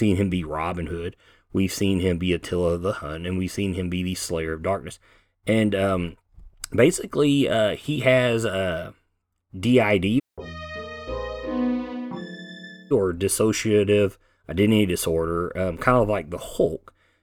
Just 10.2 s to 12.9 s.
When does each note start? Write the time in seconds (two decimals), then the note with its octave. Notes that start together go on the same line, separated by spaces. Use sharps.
10.38 E2 D#5
10.75 A#3 A4
11.07 A#1 G#4 B4 C5
11.43 B3 D#4 F#4 C5
12.11 F3 F#3 A3 A6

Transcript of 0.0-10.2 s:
seen him be Robin Hood, we've seen him be Attila the Hun, and we've seen him be the Slayer of Darkness. And um, basically, uh, he has a DID